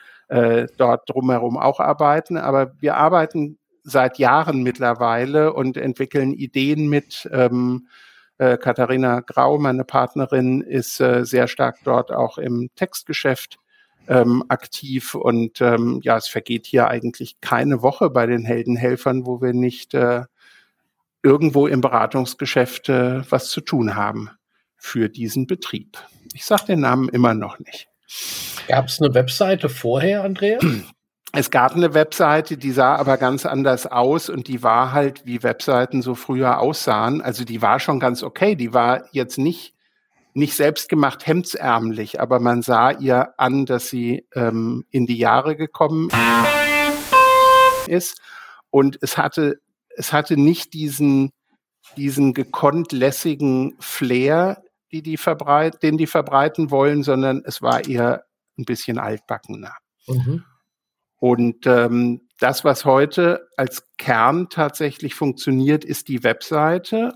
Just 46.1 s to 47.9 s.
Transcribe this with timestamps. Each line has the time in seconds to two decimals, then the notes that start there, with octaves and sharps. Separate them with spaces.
46.14 A#2
46.44 D4
47.13 C5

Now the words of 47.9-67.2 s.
ist. Und es hatte, es hatte nicht diesen, diesen gekonnt lässigen Flair, die die verbreit, den die verbreiten wollen, sondern es war eher ein bisschen altbackener. Mhm. Und ähm, das, was heute als Kern tatsächlich funktioniert, ist die Webseite.